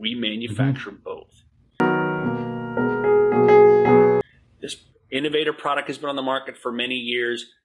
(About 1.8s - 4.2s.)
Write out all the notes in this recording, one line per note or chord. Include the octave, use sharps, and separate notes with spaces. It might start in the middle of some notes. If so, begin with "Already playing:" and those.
Already playing: D#3 F#3 B3 A#4
B2 A#3
B2 G#3 B3 A#4
G#4
B2 F#3 A#3 G#4
G#4
B2 F#3 B3 G#4